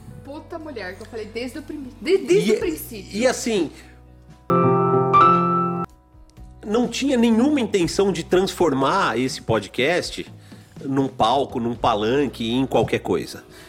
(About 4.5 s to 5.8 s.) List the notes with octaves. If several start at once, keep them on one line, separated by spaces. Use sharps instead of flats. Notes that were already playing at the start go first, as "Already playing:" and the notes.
Already playing: C3 F3 D6 E6
C3
C3
D6
F3 E6